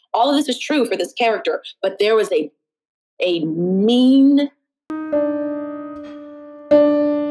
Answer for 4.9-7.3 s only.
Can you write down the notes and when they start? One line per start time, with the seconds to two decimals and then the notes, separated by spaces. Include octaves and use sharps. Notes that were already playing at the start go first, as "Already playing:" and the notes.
Already playing: D#4
5.12 D4
6.71 D4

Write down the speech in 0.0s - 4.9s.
All of this is true for this character, but there was a a mean,